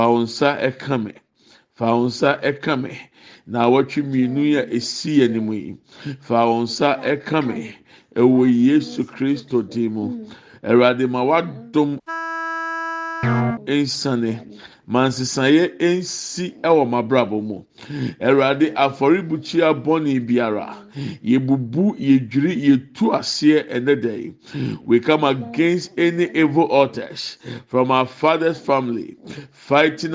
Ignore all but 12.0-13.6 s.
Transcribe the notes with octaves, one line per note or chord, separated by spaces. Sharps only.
E4
B2 A#3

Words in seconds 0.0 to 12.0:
wo nsa ɛka me. Fa wo nsa ɛka me. Na awɔtwe mmienu a ɛsi anim yi. Fa wo nsa ɛka me. Ɛwɔ yesu kristo din mu. Awurade ma wadom